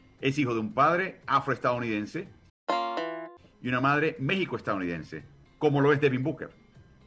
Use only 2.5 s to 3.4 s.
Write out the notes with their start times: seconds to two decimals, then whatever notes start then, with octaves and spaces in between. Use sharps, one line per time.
2.68 A#3 C#4 F4
2.97 E3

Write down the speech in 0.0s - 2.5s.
es hijo de un padre afroestadounidense